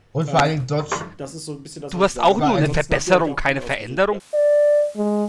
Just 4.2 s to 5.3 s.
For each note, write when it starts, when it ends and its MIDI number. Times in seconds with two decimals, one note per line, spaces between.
4.34 4.87 74
4.96 5.24 56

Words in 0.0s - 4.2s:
Und vor allem Dodge. Das ist so ein bisschen das. Du hast auch nur eine Verbesserung, keine Veränderung.